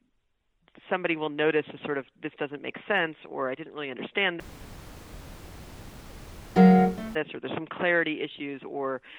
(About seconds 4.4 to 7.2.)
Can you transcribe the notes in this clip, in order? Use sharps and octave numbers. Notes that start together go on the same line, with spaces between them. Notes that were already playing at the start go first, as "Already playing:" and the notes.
D2 F#3 G#3 A#4 F5
A3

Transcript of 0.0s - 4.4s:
somebody will notice a sort of this doesn't make sense or I didn't really understand